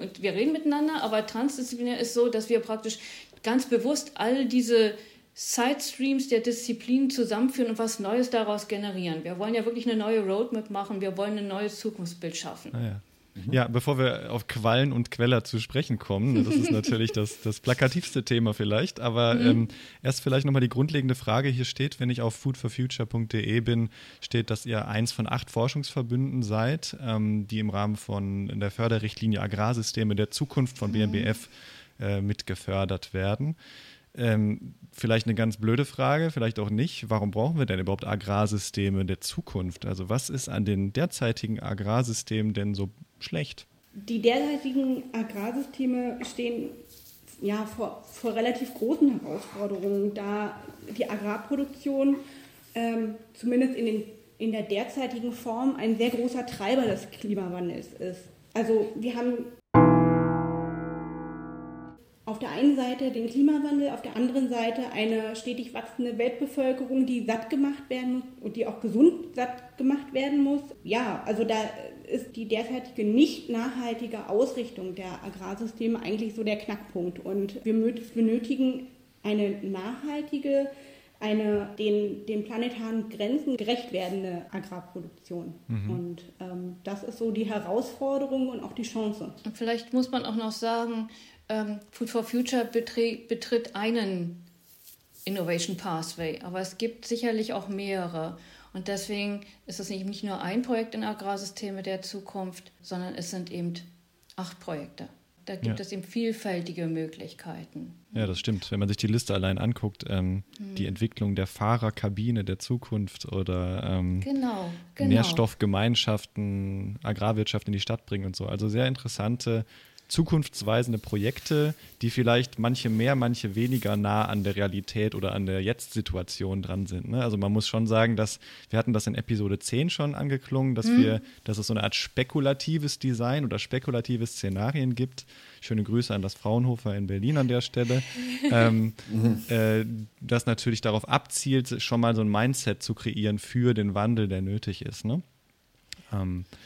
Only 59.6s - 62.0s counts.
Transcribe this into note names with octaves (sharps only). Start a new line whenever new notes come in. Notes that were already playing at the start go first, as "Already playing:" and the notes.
B1 E3 C6